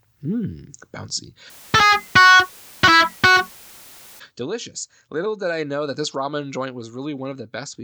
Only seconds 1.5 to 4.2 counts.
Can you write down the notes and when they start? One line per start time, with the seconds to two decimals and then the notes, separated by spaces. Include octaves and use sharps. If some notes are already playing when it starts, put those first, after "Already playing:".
1.75 A4
1.80 G#4
2.16 F#4
2.84 F#4
2.89 E4
3.24 F#4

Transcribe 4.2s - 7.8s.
Delicious. Little did I know that this ramen joint was really one of the best we